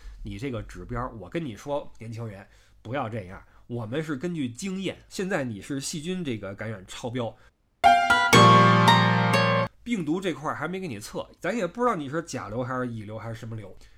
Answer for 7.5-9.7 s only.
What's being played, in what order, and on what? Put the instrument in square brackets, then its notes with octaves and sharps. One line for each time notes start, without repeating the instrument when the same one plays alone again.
[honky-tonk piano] F5 G5
[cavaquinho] B4 [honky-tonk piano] F6
[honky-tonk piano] A#2 F3 G3 [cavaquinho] C#6
[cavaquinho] A#5
C#5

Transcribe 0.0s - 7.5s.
你这个指标，我跟你说，年轻人不要这样。”我们是根据经验，现在你是细菌这个感染超标，